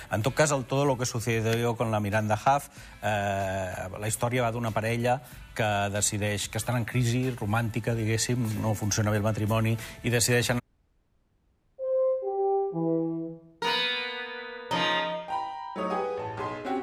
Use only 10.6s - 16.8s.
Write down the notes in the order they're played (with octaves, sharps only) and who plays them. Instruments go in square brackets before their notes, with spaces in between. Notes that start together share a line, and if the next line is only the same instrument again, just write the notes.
[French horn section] C5
G4
E3
[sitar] A#3 B3 A#4
[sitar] C#3 F3 A#3 [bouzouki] D#4
[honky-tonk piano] G5 A#5 B5
F#3 A3 D#4 C#5 D#6
G4 G#4 B4 F#5 G#5 D#6
A1 A5
B1 G#4 C6
C4 C#4 F#4 G4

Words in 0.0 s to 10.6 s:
En tot cas, el Todo lo que sucedió con la Miranda Huff, eh, la història va d'una parella que decideix que estan en crisi romàntica, diguéssim, no funciona bé el matrimoni, i decideixen